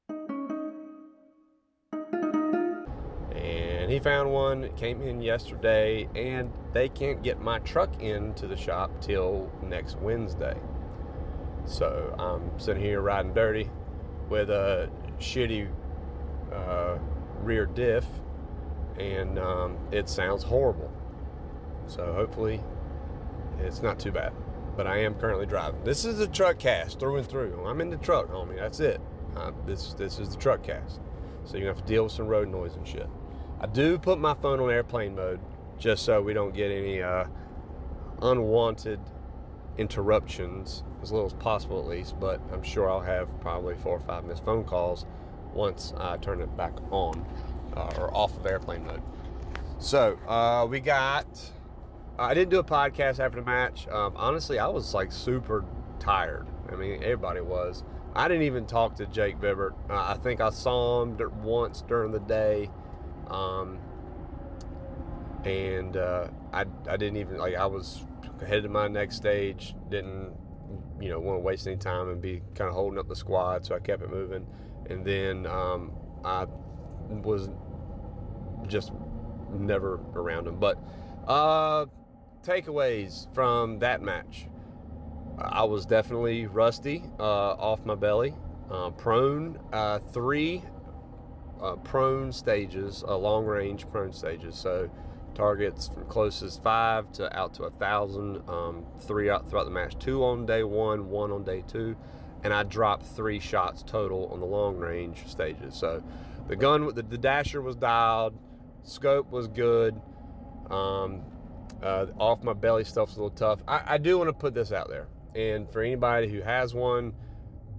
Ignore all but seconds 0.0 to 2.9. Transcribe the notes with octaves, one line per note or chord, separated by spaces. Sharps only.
D#4
C#4
D#4
D#4
F4
D#4
D#4
F4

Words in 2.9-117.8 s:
And he found one, it came in yesterday, and they can't get my truck into the shop till next Wednesday. So I'm sitting here riding dirty with a shitty uh, rear diff, and um, it sounds horrible. So hopefully it's not too bad. But I am currently driving. This is a truck cast through and through. I'm in the truck, homie. That's it. Uh, this this is the truck cast. So you have to deal with some road noise and shit. I do put my phone on airplane mode just so we don't get any uh, unwanted interruptions as little as possible at least. But I'm sure I'll have probably four or five missed phone calls once I turn it back on uh, or off of airplane mode. So uh, we got I didn't do a podcast after the match. Um, honestly, I was like super tired. I mean, everybody was. I didn't even talk to Jake Vibert. Uh, I think I saw him once during the day, um, and uh, I I didn't even like. I was headed to my next stage. Didn't you know want to waste any time and be kind of holding up the squad, so I kept it moving. And then um, I was just never around him, but. Uh, takeaways from that match. I was definitely rusty, uh, off my belly, uh, prone, uh, three uh, prone stages, uh, long range prone stages. So targets from closest five to out to a thousand, um, three out throughout the match. Two on day one, one on day two, and I dropped three shots total on the long range stages. So the gun, the, the dasher was dialed, scope was good. Um, uh, off my belly stuff's a little tough. I, I do want to put this out there. And for anybody who has one,